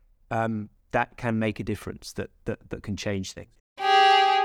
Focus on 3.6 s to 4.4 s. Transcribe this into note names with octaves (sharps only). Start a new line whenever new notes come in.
G4 G#4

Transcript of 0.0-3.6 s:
um, that can make a difference. That, that that can change things.